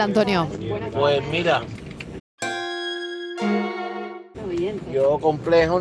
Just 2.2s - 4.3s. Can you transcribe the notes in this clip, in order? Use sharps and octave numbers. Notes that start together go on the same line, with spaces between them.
F4 G5 G#6
G#3 F#4 A#4 F5